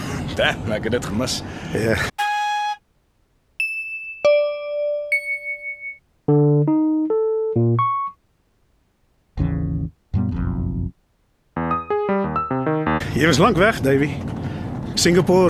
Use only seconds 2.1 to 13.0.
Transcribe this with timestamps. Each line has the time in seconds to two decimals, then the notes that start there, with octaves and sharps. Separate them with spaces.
2.18 G#5
3.60 E7
4.25 D5
5.12 C#7
6.28 D3
6.68 D#4
7.10 A4
7.56 A#2
7.79 C#6
9.37 G#1 D#2 C#3 E3
10.14 F#2 A#2 G3 B3
10.32 F#1 B1 F2
11.56 E2
11.71 D#6
11.90 G#4
12.09 G3
12.24 D#2
12.36 E6
12.51 C3
12.66 D#3
12.86 D#2